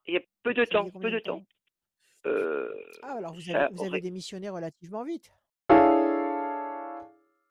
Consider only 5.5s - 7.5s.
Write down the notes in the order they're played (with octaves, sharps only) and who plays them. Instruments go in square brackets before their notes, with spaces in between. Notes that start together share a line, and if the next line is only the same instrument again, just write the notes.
[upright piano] D4 E4 G#4 A4 C#5 F5